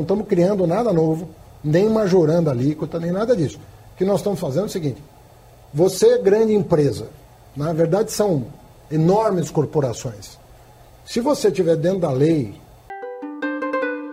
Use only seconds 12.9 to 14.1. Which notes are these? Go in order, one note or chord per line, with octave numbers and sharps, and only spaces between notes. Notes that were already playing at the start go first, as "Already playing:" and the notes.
Already playing: G4
B4
D4
D4 C5
D4 C5
C5
D4 B4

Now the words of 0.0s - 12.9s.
estamos criando nada novo, nem majorando a alíquota, nem nada disso. O que nós estamos fazendo é o seguinte: você é grande empresa, na verdade são enormes corporações. Se você estiver dentro da lei,